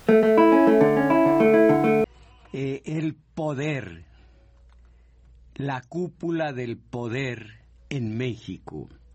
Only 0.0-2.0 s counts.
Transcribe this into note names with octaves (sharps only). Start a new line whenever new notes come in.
A3
A3
E4
C#4
A3
D3
C#4
E4
D3
A3
E4
D3
A3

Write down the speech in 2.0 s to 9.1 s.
eh, el poder, la cúpula del poder en México.